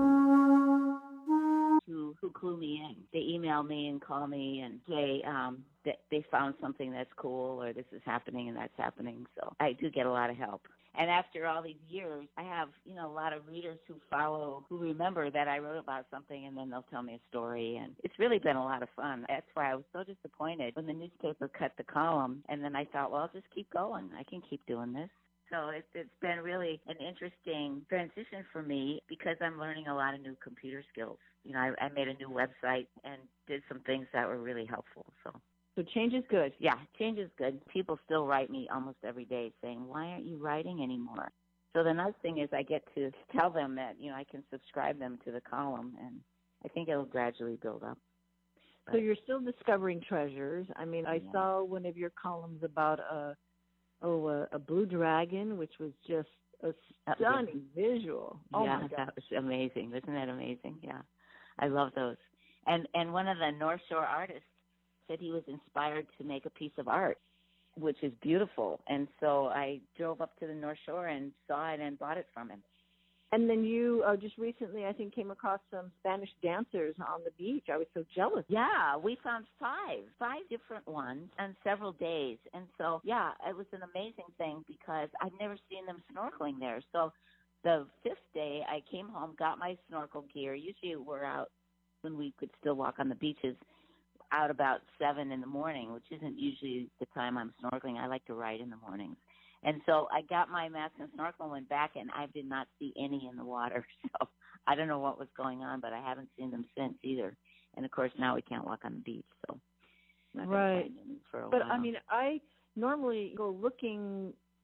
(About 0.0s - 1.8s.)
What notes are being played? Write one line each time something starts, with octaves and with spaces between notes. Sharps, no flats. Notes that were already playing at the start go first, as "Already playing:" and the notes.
Already playing: C#4
D#4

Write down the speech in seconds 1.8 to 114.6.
who who clue me in. They email me and call me and say um, that they found something that's cool or this is happening and that's happening. So I do get a lot of help. And after all these years, I have, you know, a lot of readers who follow, who remember that I wrote about something and then they'll tell me a story. And it's really been a lot of fun. That's why I was so disappointed when the newspaper cut the column. And then I thought, well, I'll just keep going. I can keep doing this. So it's, it's been really an interesting transition for me because I'm learning a lot of new computer skills. You know, I, I made a new website and did some things that were really helpful. So so change is good. Yeah, change is good. People still write me almost every day saying, "Why aren't you writing anymore?" So the nice thing is I get to tell them that you know I can subscribe them to the column, and I think it'll gradually build up. But, so you're still discovering treasures. I mean, I yeah. saw one of your columns about a oh a, a blue dragon, which was just a stunning visual. Oh yeah, that was amazing. Wasn't that amazing? Yeah, I love those. And and one of the North Shore artists said he was inspired to make a piece of art, which is beautiful. And so I drove up to the North Shore and saw it and bought it from him. And then you uh, just recently, I think, came across some Spanish dancers on the beach. I was so jealous. Yeah, we found five, five different ones on several days. And so, yeah, it was an amazing thing because I'd never seen them snorkeling there. So the fifth day, I came home, got my snorkel gear. Usually we're out when we could still walk on the beaches out about seven in the morning, which isn't usually the time I'm snorkeling. I like to ride in the mornings. And so I got my mask and snorkel and went back, and I did not see any in the water. So I don't know what was going on, but I haven't seen them since either. And of course, now we can't walk on the beach, so right. but while. I mean, I normally go looking